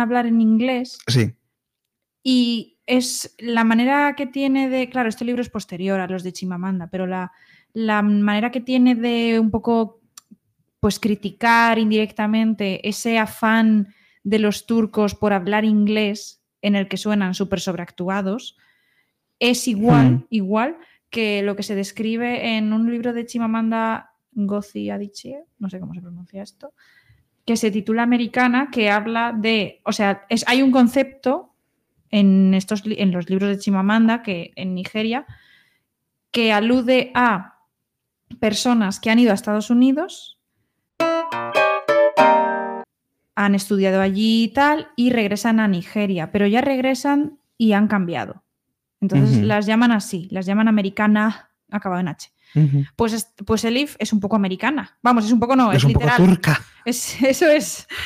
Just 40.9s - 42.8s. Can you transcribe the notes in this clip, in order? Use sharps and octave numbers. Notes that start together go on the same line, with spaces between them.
E4
A#2
G4 C5 C#5 D#5 G#5
E4 A4 D5
G3 A#3 C4 D#5 G5 A#5